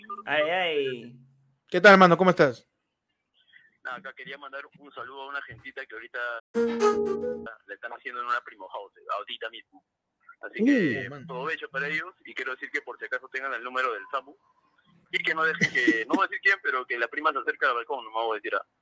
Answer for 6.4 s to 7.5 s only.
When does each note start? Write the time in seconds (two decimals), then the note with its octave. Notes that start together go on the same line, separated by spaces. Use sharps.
6.55 A#3 A#4
6.81 G#4
6.93 G#4
7.06 G4
7.21 B4